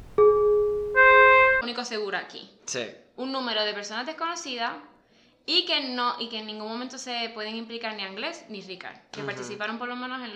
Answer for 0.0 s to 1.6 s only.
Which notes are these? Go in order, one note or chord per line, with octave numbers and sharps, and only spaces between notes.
G#4
C5